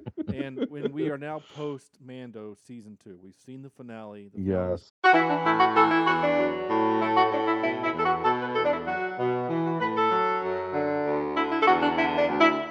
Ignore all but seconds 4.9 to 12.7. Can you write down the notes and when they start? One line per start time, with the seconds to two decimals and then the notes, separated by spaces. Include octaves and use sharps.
5.04 F#4
5.13 E3 E4
5.29 D4
5.44 A2 E4
5.60 F#4
5.76 E3 A4
5.91 E4
6.07 E2 F#4
6.23 D4
6.39 F#3
6.70 A2
7.01 A3 E4
7.16 F#4
7.32 A2 D4
7.47 E4
7.63 B2 E4
7.83 E4
7.94 E2 A4
8.04 F#4
8.24 B2 A4
8.40 B4
8.55 E2 A4
8.64 D4
8.72 E4
8.87 F#3 F#4
9.19 B2
9.49 E3
9.64 F#4
9.80 A2 B4
9.96 A4
10.11 F#3
10.43 F#2
10.73 D3
11.04 D2
11.36 D3 E4
11.51 E4
11.61 A4
11.67 E2 F#4
11.82 D4
11.98 D3 E4
12.18 D4
12.29 D2
12.40 E4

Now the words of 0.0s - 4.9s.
and when we are now post Mando season two, we've seen the finale. The finale Yes.